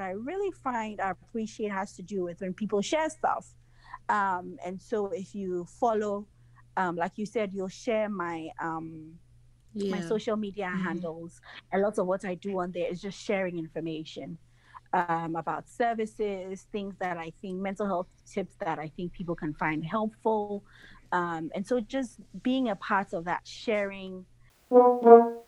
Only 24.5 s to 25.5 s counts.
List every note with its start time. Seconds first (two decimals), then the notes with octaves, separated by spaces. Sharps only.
24.72 B3
25.03 A#3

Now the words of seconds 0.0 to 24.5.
I really find I appreciate has to do with when people share stuff. Um, and so if you follow, um, like you said, you'll share my um, yeah. my social media mm-hmm. handles. A lot of what I do on there is just sharing information um, about services, things that I think mental health tips that I think people can find helpful. Um, and so just being a part of that sharing